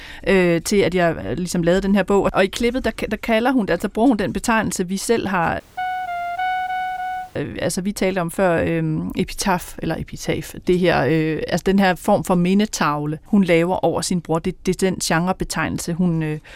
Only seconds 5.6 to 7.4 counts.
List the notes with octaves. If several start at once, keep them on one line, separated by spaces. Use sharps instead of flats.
F#5
F5
F#5
F#5
F#5